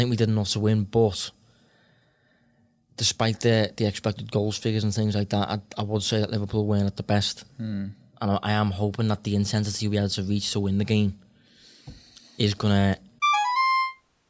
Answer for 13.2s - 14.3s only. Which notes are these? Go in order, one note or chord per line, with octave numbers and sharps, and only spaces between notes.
D6
G#5
B5
C6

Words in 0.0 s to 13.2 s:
think we did enough to win, but despite the the expected goals figures and things like that, I, I would say that Liverpool weren't at the best, and I, I am hoping that the intensity we had to reach to win the game is gonna